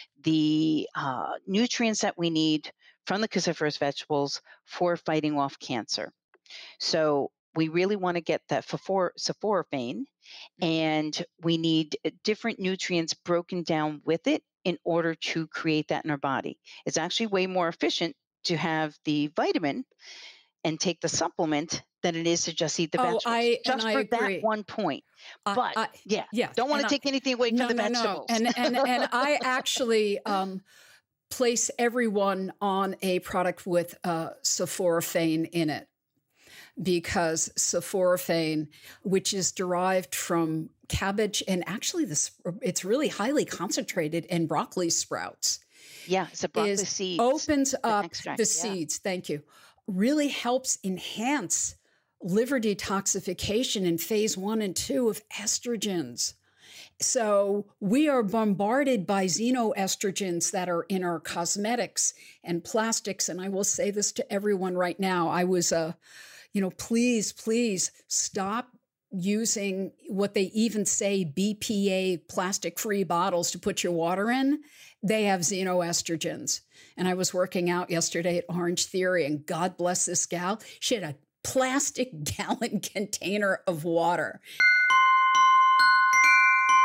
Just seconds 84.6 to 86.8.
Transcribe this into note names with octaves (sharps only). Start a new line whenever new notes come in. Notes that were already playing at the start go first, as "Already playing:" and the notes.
Already playing: F#6 C7
C6
C6
F#6
C7
F#6 D7
C6